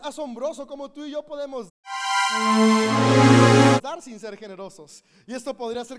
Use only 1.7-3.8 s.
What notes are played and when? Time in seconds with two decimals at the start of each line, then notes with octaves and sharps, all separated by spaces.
1.84 G5 B5 C6 F6
2.29 A3 C6
2.81 A#2 C4 C#4 G#4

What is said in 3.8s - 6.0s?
dar sin ser generosos. Y esto podría ser